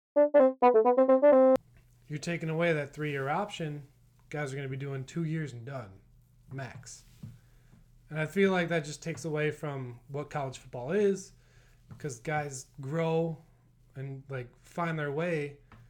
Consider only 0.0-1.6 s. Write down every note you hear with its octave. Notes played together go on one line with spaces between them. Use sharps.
D4
D4
C4
B3
A3
B3
C4
C4
D4
C4